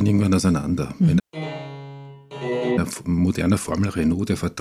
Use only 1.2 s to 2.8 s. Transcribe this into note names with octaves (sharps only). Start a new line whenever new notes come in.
D#3
C#3
C#3
B2
C#3
B2 D#3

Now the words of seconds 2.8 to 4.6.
ein moderner Formel Renault, der fährt